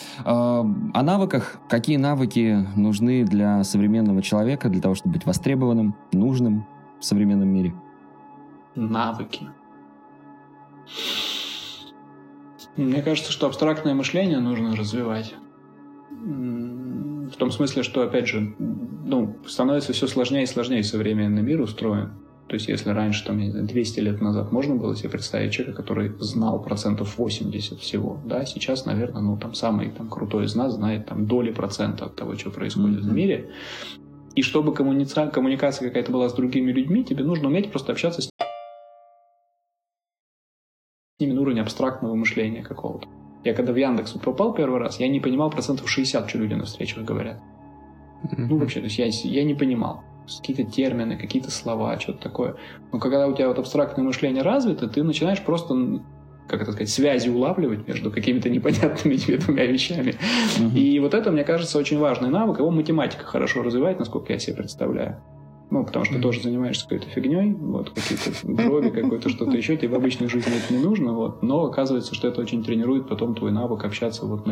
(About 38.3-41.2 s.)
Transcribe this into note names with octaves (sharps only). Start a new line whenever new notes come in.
D5 F5